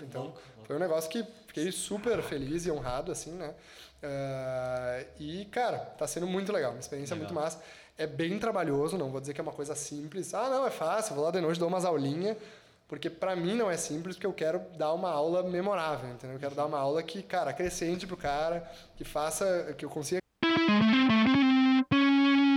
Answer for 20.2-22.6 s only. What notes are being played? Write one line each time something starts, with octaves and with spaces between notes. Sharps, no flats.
E4
E4
G#3
A3
C4
A3
C4
C#4
C4
C#4